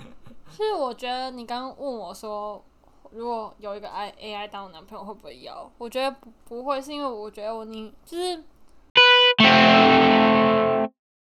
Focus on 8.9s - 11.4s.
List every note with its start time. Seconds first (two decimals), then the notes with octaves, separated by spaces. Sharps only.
8.97 B4
9.40 A3 C4